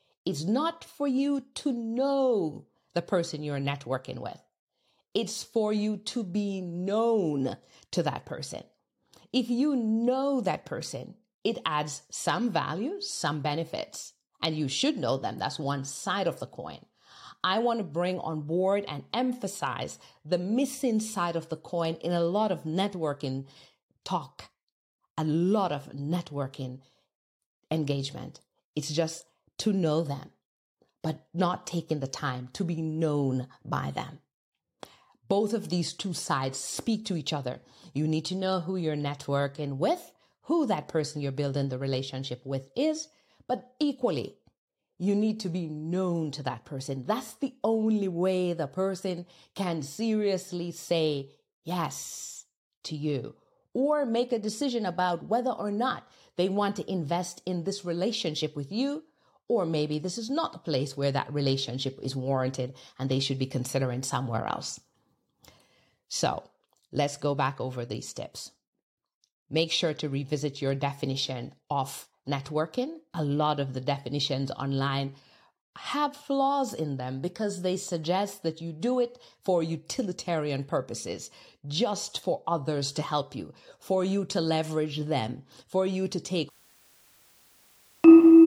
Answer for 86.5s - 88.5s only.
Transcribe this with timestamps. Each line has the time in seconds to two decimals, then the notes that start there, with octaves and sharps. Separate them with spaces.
88.04 E4